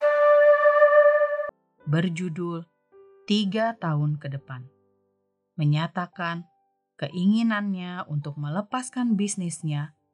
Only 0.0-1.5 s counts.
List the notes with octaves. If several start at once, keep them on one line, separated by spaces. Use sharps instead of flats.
D5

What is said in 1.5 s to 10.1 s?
berjudul Tiga Tahun ke Depan, menyatakan keinginannya untuk melepaskan bisnisnya